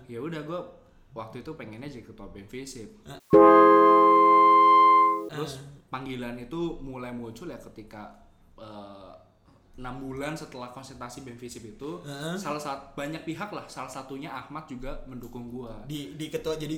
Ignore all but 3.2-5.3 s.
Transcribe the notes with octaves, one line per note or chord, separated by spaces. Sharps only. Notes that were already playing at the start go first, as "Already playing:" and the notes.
E4 G#4 C5 C6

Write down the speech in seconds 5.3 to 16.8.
terus panggilan itu mulai muncul ya ketika eh, enam bulan setelah konsultasi BEM Visip itu Heeh. salah satu banyak pihak lah salah satunya Ahmad juga mendukung gua Di di ketua jadi